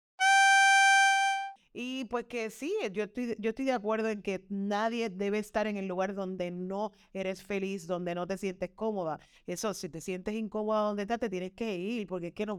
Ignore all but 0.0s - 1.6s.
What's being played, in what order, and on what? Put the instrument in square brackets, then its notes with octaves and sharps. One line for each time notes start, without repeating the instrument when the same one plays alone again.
[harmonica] G5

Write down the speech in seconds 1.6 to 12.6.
Y pues que sí, yo estoy, yo estoy de acuerdo en que nadie debe estar en el lugar donde no eres feliz, donde no te sientes cómoda. Eso, si te sientes incómoda donde estás, te tienes que ir, porque es que no